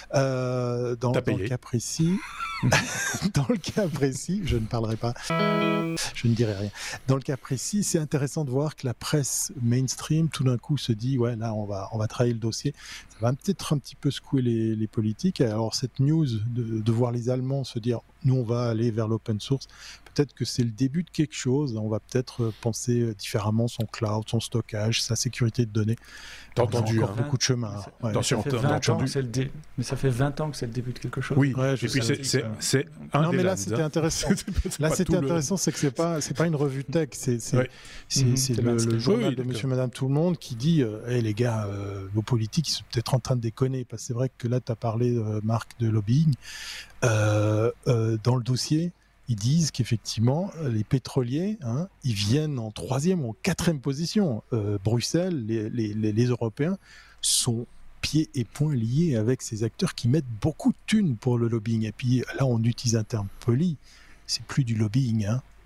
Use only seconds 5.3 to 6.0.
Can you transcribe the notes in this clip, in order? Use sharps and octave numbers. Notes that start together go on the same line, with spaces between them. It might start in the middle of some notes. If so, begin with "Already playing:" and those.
Already playing: E3 E4
G#3
E3